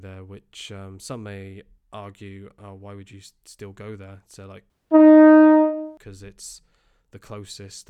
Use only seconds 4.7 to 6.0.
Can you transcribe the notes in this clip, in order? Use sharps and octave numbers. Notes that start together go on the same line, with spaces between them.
D#4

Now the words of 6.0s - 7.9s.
because it's the closest